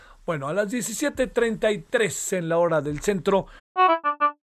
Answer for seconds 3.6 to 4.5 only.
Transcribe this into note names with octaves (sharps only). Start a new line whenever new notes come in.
F#4
E4
D4
D4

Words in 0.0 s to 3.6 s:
Bueno, a las 17.33 en la hora del centro,